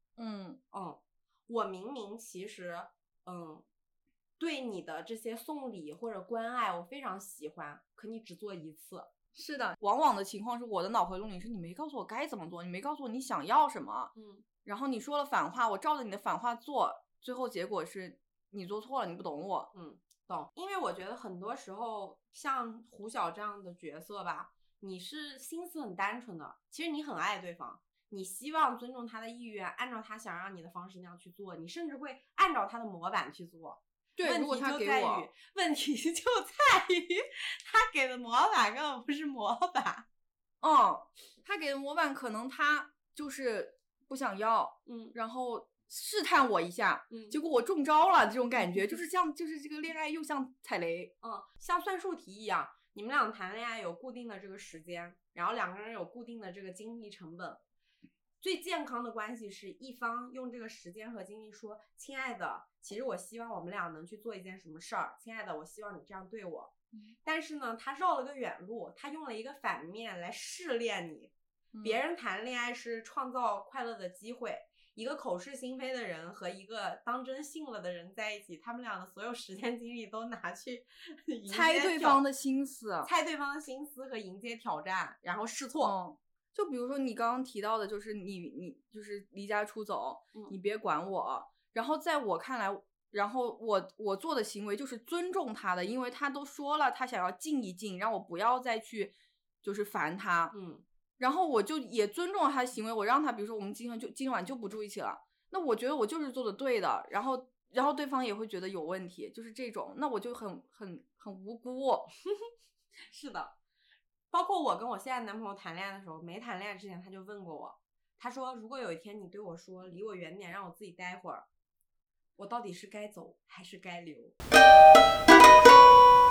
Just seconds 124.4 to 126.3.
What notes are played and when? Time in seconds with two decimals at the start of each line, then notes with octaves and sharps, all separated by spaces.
124.52 D5 D#5 G5
124.95 E5
125.28 E4 G4 F#5
125.40 B4 D#5
125.65 B4 C#5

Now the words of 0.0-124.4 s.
嗯嗯，我明明其实嗯，对你的这些送礼或者关爱，我非常喜欢，可你只做一次。是的，往往的情况是我的脑回路里是你没告诉我该怎么做，你没告诉我你想要什么，嗯，然后你说了反话，我照着你的反话做，最后结果是你做错了，你不懂我，嗯，懂。因为我觉得很多时候像胡晓这样的角色吧，你是心思很单纯的，其实你很爱对方，你希望尊重他的意愿，按照他想让你的方式那样去做，你甚至会按照他的模板去做。对，问题就在于，问题就在于他给的模板根本不是模板。嗯，他给的模板可能他就是不想要，嗯，然后试探我一下，嗯，结果我中招了，这种感觉就是像，就是这个恋爱又像踩雷，嗯，像算术题一样，你们俩谈恋爱有固定的这个时间，然后两个人有固定的这个精力成本。最健康的关系是一方用这个时间和精力说：“亲爱的，其实我希望我们俩能去做一件什么事儿。亲爱的，我希望你这样对我。”但是呢，他绕了个远路，他用了一个反面来试炼你。别人谈恋爱是创造快乐的机会，一个口是心非的人和一个当真信了的人在一起，他们俩的所有时间精力都拿去猜对方的心思，猜对方的心思和迎接挑战，然后试错。就比如说你刚刚提到的，就是你你就是离家出走，你别管我。然后在我看来，然后我我做的行为就是尊重他的，因为他都说了他想要静一静，让我不要再去就是烦他。嗯，然后我就也尊重他的行为，我让他比如说我们今天就今晚就不住一起了。那我觉得我就是做的对的，然后然后对方也会觉得有问题，就是这种，那我就很很很无辜。是的。包括我跟我现在男朋友谈恋爱的时候，没谈恋爱之前他就问过我，他说如果有一天你对我说离我远点，让我自己待会儿，我到底是该走还是该留？